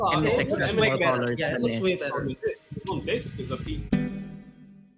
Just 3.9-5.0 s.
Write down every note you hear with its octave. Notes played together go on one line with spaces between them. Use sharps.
D#3 G3 B3